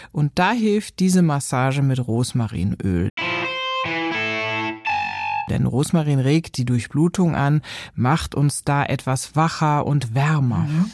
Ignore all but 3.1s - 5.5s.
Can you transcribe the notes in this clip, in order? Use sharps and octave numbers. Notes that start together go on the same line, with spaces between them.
F3 E4
C5
E3
E4 A4
G#5 A5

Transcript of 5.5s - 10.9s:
Denn Rosmarin regt die Durchblutung an, macht uns da etwas wacher und wärmer mhm.